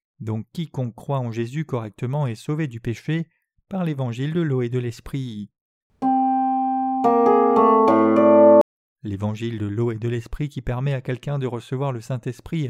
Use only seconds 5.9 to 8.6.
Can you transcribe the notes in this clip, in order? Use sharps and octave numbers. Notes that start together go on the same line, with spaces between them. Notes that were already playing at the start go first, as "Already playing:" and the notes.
C4
A#3
G#4
A3
A2
D5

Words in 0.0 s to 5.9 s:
donc quiconque croit en Jésus correctement est sauvé du péché par l'évangile de l'eau et de l'esprit.